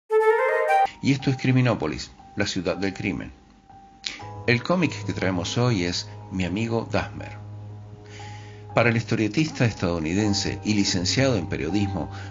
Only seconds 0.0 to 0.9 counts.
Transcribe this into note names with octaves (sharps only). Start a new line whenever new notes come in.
A4
A4
A#4
C5
D#5
G5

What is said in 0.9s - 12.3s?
y esto es Criminópolis, la ciudad del crimen. El cómic que traemos hoy es Mi amigo Dahmer. Para el historietista estadounidense y licenciado en periodismo